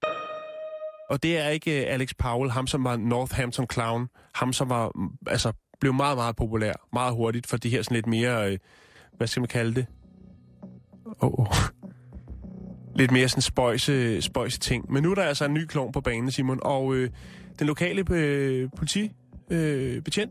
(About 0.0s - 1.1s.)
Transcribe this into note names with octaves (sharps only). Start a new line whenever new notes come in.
D#5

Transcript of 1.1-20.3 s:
Og det er ikke øh, Alex Powell, ham som var Northampton Clown. Ham som var, mm, altså, blev meget, meget populær. Meget hurtigt for det her sådan lidt mere, øh, hvad skal man kalde det? Oh, oh. Lidt mere sådan spøjse, spøjse ting. Men nu er der altså en ny klovn på banen, Simon. Og øh, den lokale øh, politi, øh,